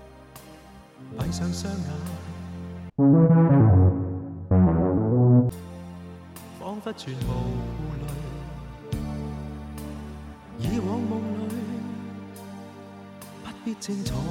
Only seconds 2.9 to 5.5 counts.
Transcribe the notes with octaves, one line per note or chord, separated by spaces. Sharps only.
C#3
E3
E3
C#3
A2
F#2
F#2
E2
F#2
A2
B2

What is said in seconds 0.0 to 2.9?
闭上双眼，